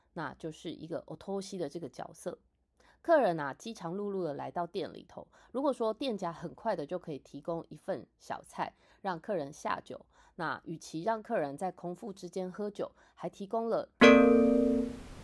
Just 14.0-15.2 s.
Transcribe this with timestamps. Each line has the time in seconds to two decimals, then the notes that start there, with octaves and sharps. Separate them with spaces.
14.01 A#3 C4 A4 A#4 D5 D7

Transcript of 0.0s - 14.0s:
那就是一个 o 的这个角色。客人啊，饥肠辘辘的来到店里头，如果说店家很快的就可以提供一份小菜让客人下酒，那与其让客人在空腹之间喝酒，还提供了。